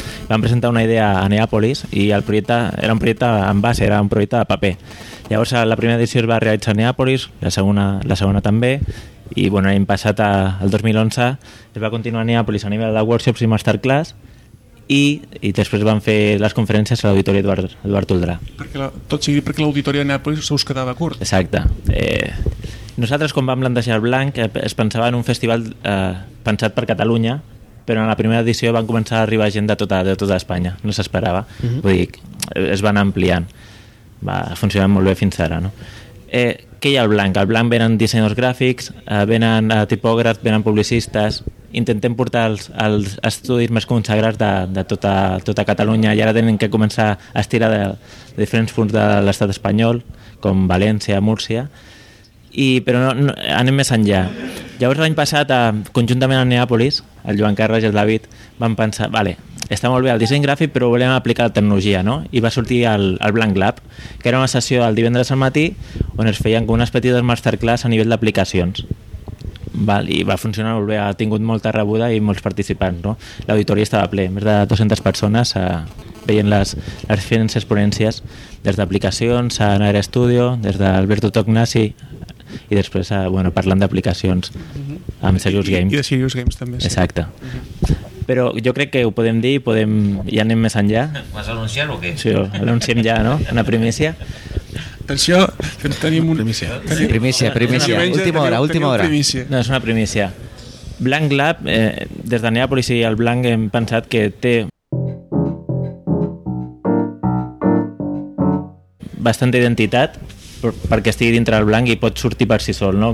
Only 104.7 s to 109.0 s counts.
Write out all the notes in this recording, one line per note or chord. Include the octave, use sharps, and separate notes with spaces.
F1
E2 C#3 F3 G#3
F1
E2 C#3 F3 G#3
B1
A2 F#3 A#3 D4
B1
A2 F#3 A#3 D4
G1
F#2 D3 F#3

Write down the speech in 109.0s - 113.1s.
bastanta identitat per, perquè estigui dintre del Blanc i pot sortir per si sol, no?